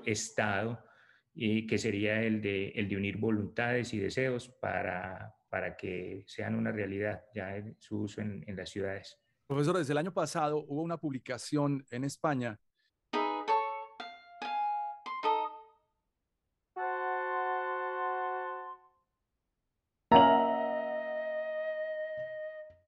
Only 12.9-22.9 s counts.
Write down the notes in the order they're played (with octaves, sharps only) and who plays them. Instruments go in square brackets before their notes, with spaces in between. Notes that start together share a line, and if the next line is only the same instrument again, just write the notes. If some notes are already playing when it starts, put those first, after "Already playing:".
[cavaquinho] D#4 G#4 B4 E5
A4 C#5 C#6
F5
F5 G#5
C6
D#4 A4 D#5
[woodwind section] F#4 C5 F#5 A5 C6
[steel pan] A#3 C#4 [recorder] D#5 [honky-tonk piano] E5 F#5 F#7 [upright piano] A#5